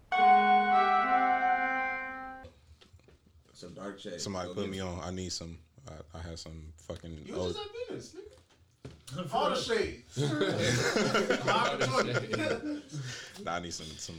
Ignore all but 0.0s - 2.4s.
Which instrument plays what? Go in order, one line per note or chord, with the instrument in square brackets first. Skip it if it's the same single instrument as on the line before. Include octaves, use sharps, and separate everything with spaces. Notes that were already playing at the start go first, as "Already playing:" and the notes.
[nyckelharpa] G#3 C#6 [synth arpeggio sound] F#5
[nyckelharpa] G4 E5
C4